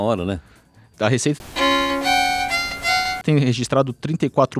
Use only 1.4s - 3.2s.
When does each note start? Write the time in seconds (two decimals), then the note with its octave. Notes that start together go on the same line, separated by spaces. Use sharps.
1.55 C#4 F4
2.02 F#5 G5
2.49 F5
2.83 F5 F#5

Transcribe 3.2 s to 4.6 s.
tem registrado 34